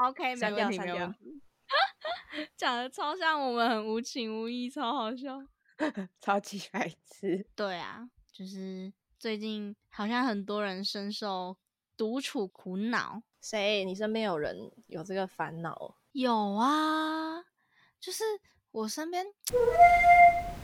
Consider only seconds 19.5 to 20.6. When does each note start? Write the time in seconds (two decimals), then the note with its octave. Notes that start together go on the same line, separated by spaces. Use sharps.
19.53 B4
19.59 A#4
19.65 B4
19.71 E5
19.77 F5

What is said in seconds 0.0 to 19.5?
OK，没问题，没问题。讲的超像我们很无情无义，超好笑。超级白痴。对啊，就是最近好像很多人深受独处苦恼。谁？你身边有人有这个烦恼？有啊，就是我身边